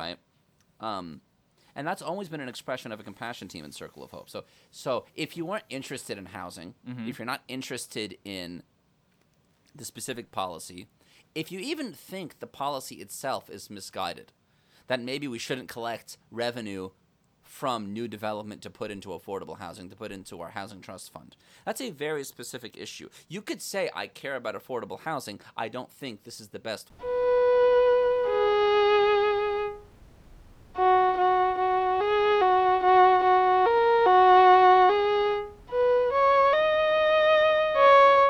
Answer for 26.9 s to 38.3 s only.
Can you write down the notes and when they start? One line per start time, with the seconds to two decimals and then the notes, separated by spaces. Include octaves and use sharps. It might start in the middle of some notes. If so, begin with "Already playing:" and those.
27.06 B4
28.30 G#4
30.76 F#4
31.18 F#4
31.58 F#4
32.00 G#4
32.41 F#4
32.83 F#4
33.23 F#4
33.65 A#4
34.06 F#4
34.89 G#4
35.70 B4
36.12 C#5
36.53 D#5
37.77 C#5